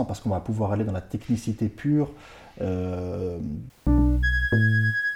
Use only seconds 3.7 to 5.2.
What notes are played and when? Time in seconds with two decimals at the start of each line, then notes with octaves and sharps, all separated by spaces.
3.87 B1 D4
3.98 B1
4.23 G#6
4.52 A2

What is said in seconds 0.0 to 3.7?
parce qu'on va pouvoir aller dans la technicité pure, euh,